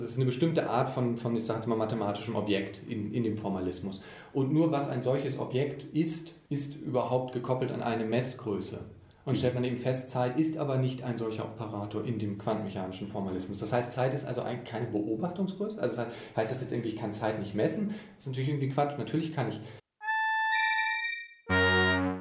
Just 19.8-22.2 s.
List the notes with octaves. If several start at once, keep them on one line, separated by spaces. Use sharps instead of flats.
A5
A#6 D7
F#2 A#4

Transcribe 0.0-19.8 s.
Es ist eine bestimmte Art von, von ich sage jetzt mal, mathematischem Objekt in, in dem Formalismus. Und nur was ein solches Objekt ist, ist überhaupt gekoppelt an eine Messgröße. Und stellt man eben fest, Zeit ist aber nicht ein solcher Operator in dem quantenmechanischen Formalismus. Das heißt, Zeit ist also eigentlich keine Beobachtungsgröße. Also heißt das jetzt irgendwie, ich kann Zeit nicht messen? Das ist natürlich irgendwie Quatsch. Natürlich kann ich,